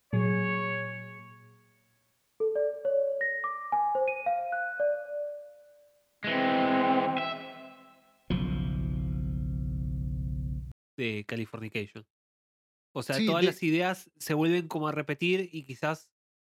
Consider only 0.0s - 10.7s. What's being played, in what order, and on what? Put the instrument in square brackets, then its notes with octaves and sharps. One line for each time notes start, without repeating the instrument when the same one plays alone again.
[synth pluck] A#2 F#3 G#4 [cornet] C#5
[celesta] A4
D5
C#5
A#6
D6
G#5
C5
D#7
F5
F#6
D5
[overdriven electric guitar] E3 G#3 [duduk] C4
[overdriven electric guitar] E5
[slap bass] F#1 B1 F3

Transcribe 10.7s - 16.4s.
de Californication. O sea, Sí, todas de- las ideas se vuelven como a repetir y quizás